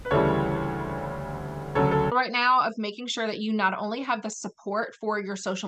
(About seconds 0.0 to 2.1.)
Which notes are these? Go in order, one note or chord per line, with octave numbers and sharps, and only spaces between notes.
B4
D2 C#3 E3 G3 A4 C#5
D2 C#3 F#3 A4 C#5
A4